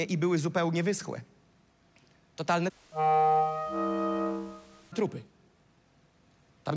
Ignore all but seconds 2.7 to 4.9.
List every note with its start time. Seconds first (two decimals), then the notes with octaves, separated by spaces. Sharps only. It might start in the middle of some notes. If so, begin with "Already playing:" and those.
2.95 D#3 D#5
3.64 C2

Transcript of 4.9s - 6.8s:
trupy. Tam